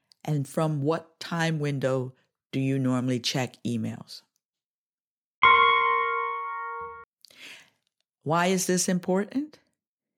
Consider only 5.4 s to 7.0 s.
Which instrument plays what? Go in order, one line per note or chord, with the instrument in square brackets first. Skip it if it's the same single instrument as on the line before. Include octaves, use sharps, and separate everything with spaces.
[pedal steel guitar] A#4 C6 [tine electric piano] C#6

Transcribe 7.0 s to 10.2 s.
Why is this important?